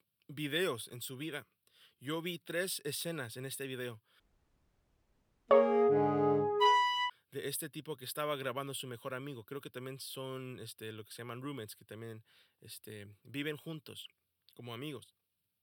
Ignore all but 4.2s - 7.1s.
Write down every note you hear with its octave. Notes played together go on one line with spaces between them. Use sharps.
A#3 G#4 C#5
G#2 D3
B5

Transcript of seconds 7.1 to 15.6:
de este tipo que estaba grabando a su mejor amigo. Creo que también son este, lo que se llaman roommates, que también este, viven juntos como amigos.